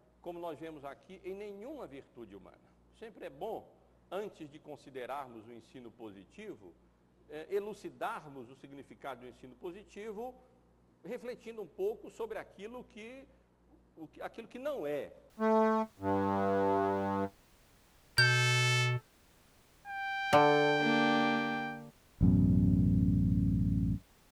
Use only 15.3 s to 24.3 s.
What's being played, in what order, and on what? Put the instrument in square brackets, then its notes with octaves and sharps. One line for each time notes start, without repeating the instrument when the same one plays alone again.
[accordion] A3
G2
[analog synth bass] B2 [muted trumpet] A4 [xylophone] G6
[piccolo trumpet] G5
[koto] D3 [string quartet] A4
[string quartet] A#3 D4 G4
[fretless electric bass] A1 F#2 B2